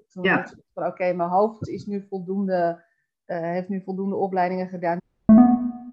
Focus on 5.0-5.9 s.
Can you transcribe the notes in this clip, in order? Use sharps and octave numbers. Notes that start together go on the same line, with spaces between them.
A3
B3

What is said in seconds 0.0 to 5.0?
Toen ja. van oké, mijn hoofd is nu voldoende, heeft nu voldoende opleidingen gedaan.